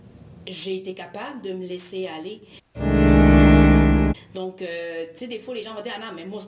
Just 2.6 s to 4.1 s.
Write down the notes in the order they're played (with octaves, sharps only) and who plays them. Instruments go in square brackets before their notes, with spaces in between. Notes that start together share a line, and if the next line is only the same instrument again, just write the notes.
[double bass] C2 G#3 [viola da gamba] D#3 A3 D4